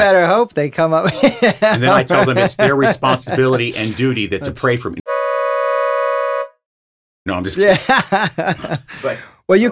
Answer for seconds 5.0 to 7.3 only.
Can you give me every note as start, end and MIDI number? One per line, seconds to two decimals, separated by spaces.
5.08 6.41 71
5.08 6.41 73
5.08 6.41 75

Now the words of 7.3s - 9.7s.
No, I'm just kidding. Yeah. but, well, you so.